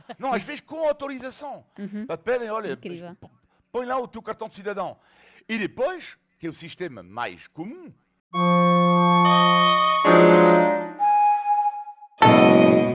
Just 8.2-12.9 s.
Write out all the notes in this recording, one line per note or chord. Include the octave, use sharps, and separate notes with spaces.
F3 C#6
D#5
F3 F#3 G#3 D4 D#4
G#5
F#1 B2 G#3 A4 D#5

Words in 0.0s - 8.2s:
Não, às vezes com autorização. Mas pedem, olha, Incrível. põe lá o teu cartão de cidadão. E depois, que é o sistema mais comum,